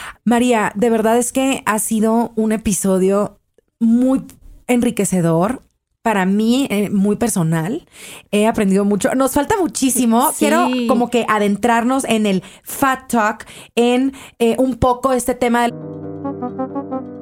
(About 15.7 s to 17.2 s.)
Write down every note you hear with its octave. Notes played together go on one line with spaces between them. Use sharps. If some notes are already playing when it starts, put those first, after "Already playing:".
Already playing: G2 D#3 B3
G2
G2
G3 C#4
B3
G3
C4
G2
C#4
B3 C4